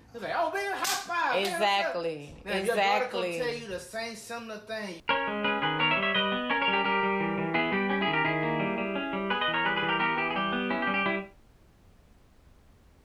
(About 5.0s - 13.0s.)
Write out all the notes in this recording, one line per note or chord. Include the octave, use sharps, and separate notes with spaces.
C#4 A#4 C#5
G#3
C#4 G#4 B4
D#3 G#4 B4
B3 A#4 C#5
C#5 E5
G3
C#5 E5
G3 B4 D#5
B3
C#4 A#4 C#5
A#4 C#5
G3
G4 A#4
G3 G4 A#4
G3
E3
E3
B3 E4 G#4
G3 G4
C#4 G4
E4 G#4
D#3
G4 A#4
D#3 E4 G#4
A#3
G3
G3
C#4
G3
B3 G#4 B4
B4 D#5
E3
A#4 C#5
G3 G#4 B4
G#4 B4
E3
G4 A#4
B3 G4 A#4
E3 G4
G#4
G3 G4
B3
C#4 E4
G4
G3
G4
G3 E4